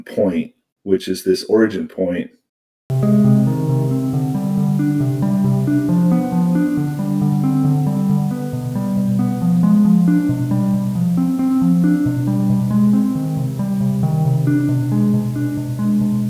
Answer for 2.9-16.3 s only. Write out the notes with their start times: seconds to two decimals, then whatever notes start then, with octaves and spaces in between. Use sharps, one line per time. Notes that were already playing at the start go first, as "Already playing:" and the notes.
Already playing: C3
3.03 G#3
3.24 C3
3.47 D#3
3.69 C3
3.91 C4
4.13 D3
4.35 G3
4.57 D3
4.79 D4
5.00 C3
5.22 G3
5.44 C3
5.67 D4
5.89 F3
6.12 B3
6.32 F3
6.55 D4
6.77 D3
6.99 G3
7.21 D3
7.44 C4
7.64 D3
7.87 G3
8.09 D3
8.31 B3
8.53 B2
8.75 G3
8.97 B2
9.19 B3
9.42 F3
9.63 G#3
9.85 F3
10.08 D4
10.29 B2
10.51 G3
10.74 B2
10.95 F3
11.17 C4
11.39 C4
11.62 F3
11.84 D4
12.06 B2
12.27 G3
12.50 B2
12.71 G#3
12.93 C4
13.15 D#3
13.37 C3
13.59 G3
13.81 C3
14.03 D#3
14.25 C3
14.47 D4
14.69 B2
14.92 G#3
15.14 B2
15.36 D4
15.57 B2
15.79 G#3
16.01 B2